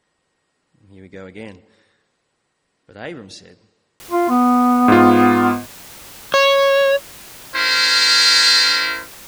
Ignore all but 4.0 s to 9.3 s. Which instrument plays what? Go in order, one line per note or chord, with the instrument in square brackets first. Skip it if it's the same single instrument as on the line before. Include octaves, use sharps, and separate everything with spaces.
[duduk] F4
B3
[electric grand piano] G#2 F4
[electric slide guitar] C#5
[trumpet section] C#4 E4 A#4 C5